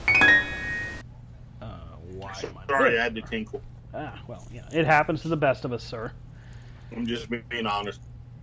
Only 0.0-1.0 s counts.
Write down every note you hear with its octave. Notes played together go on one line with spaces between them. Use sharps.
C#7
D#7
G#6
A#6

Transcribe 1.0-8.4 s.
Uh, why am I Sorry, I had to tinkle. Ah, well, yeah, it happens to the best of us, sir. I'm just being honest.